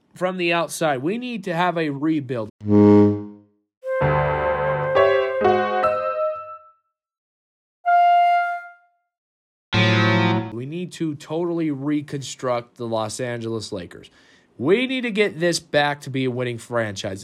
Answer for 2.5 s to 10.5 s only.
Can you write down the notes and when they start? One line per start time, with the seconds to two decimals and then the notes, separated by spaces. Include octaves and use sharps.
2.64 G#2
3.84 C5
4.01 D2 G2
4.95 G4 C#5 E5
5.41 G#3 F#4
5.83 D#5 E6
7.86 F5
9.74 A2 F3 F#3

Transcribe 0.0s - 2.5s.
from the outside. We need to have a rebuild.